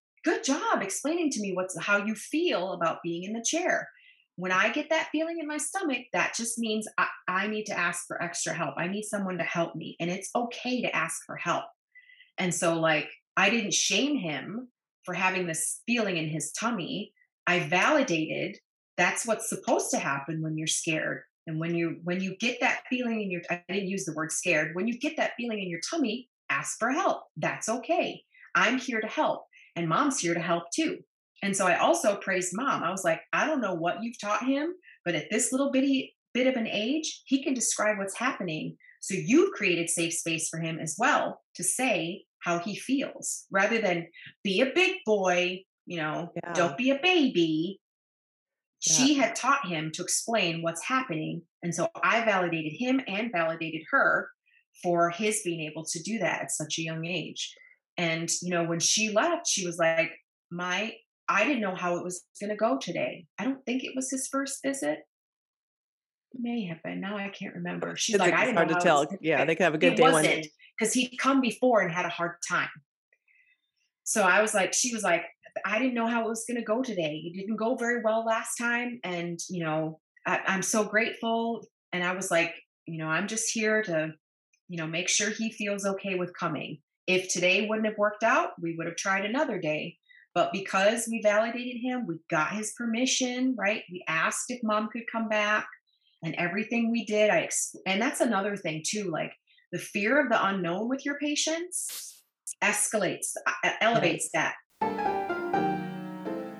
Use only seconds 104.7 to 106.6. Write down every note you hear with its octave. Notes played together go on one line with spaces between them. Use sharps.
G3 A#3 D4 A4 A5
G#5
G4 G5
F4 F5
D#3 F#3 A#3 G4 G5
G#3 C4 E4 A4